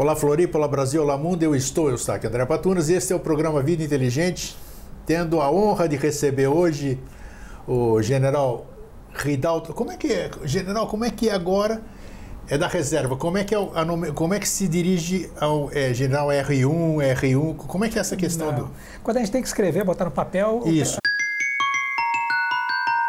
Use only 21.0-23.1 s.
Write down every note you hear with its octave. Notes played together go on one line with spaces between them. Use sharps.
G#6
C7
C#7
C#6
C7
A#5
E7
F#6
B5
G6
A#5